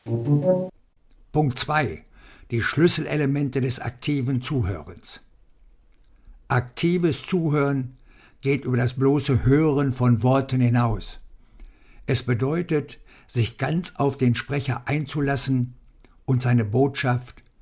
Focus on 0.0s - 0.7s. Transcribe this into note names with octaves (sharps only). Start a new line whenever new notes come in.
A#2
D3
F#3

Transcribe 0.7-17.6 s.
Punkt 2. Die Schlüsselelemente des aktiven Zuhörens. Aktives Zuhören geht über das bloße Hören von Worten hinaus. Es bedeutet, sich ganz auf den Sprecher einzulassen und seine Botschaft